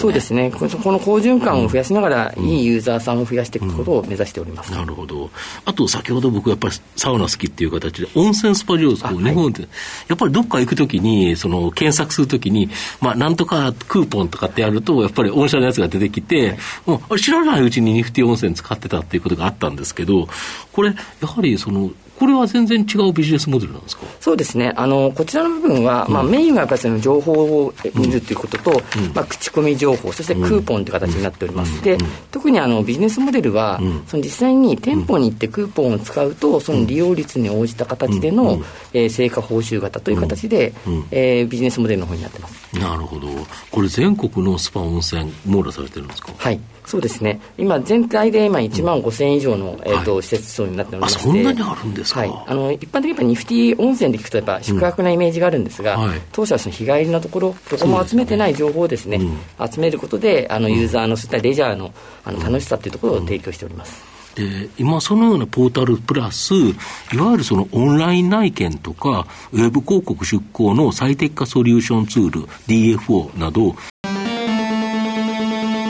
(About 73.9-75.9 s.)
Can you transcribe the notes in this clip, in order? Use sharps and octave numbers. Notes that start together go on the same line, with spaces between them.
G3
A#3
A3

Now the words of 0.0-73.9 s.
そうですね。この好循環を増やしながら、うん、いいユーザーさんを増やしていくことを目指しております。うん、なるほど。あと、先ほど僕やっぱりサウナ好きっていう形で、温泉スパ上手、日本で、やっぱりどっか行くときに、その検索するときに、まあなんとかクーポンとかってやると、やっぱり御社のやつが出てきて、もう知らないうちにニフティ温泉使ってたっていうことがあったんですけど、これ、やはりその、これは全然違うビジネスモデルなんですか？そうですね。あの、こちらの部分は、うん、まあ、メインはやっぱりその情報を見るということと、うん、まあ、口コミ情報、そしてクーポンという形になっております。で、特にあの、ビジネスモデルは、その実際に店舗に行ってクーポンを使うと、その利用率に応じた形での、えー、成果報酬型という形で、えー、ビジネスモデルの方になってます。なるほど。これ全国のスパ温泉網羅されてるんですか？はい。そうですね、今、全体で今、1万5000以上の、えーと施設層になっておりまして、そんなにあるんですか、はい、あの一般的にニフティ温泉で聞くと、やっぱ宿泊なイメージがあるんですが、うんはい、当社はその日帰りのところ、どこも集めてない情報をですね、集めることで、あのユーザーのそういったレジャーのあの楽しさっていうところを提供しております。で、今そのようなポータルプラス、いわゆるそのオンライン内見とか、ウェブ広告出稿の最適化ソリューションツール、DFO など、